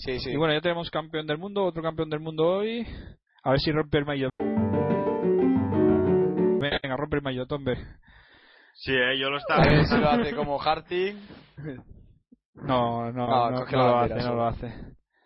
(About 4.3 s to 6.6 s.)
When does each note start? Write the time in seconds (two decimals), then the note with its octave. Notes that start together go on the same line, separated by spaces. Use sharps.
4.40 A3 D4 G4
4.57 G2
4.73 D3 G3 A#3
4.90 G3
5.06 A#3 D4 A4
5.23 F#3
5.38 C4 G4
5.56 G2
5.72 D3 A3 D#4 F#4
5.89 F#2
6.05 D3 F#3
6.21 D#3
6.37 F#3 A3 D4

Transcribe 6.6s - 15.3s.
Venga, rompe el maillot, hombre. Sí, ¿eh? yo lo A estaba ver si lo hace como Harting. No, no, No, no, coge no la lo bandera, hace, no lo hace.